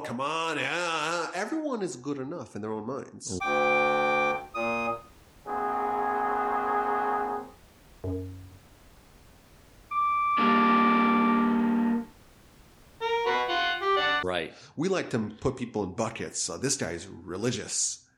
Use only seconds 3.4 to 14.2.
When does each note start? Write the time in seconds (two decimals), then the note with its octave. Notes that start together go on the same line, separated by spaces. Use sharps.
3.41 D2 G5 D6
4.55 A#2 D#6
5.46 A#1 F#3 C4 G#4
8.04 F#2
9.92 D6
10.38 G3 A#3 D4
13.02 A#4
13.26 F#4 B4
13.49 F4 F#5
13.82 G4
13.97 D5 F#5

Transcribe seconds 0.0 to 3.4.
Come on. Yeah. Everyone is good enough in their own minds.